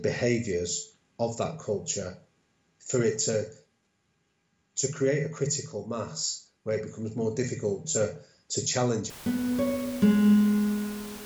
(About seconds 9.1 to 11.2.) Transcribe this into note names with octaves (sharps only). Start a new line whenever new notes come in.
B3
C#5
G#3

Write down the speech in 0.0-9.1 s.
behaviours of that culture, for it to to create a critical mass where it becomes more difficult to to challenge